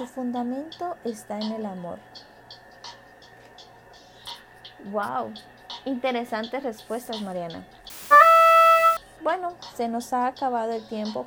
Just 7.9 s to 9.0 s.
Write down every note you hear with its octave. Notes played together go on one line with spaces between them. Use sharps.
D5
E5